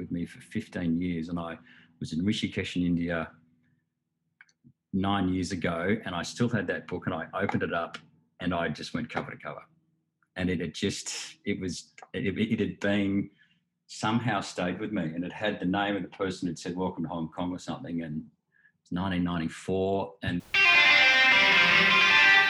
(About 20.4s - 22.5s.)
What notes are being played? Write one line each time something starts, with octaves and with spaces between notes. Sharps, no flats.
G4
F4
D4
C4
D4
C4
G3
F3
G3
F4
G4
D4
G4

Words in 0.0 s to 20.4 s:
with me for 15 years, and I was in Rishikesh in India nine years ago, and I still had that book, and I opened it up, and I just went cover to cover. and it had just it was it, it had been somehow stayed with me, and it had the name of the person who'd said "Welcome to Hong Kong" or something, and it's 1994, and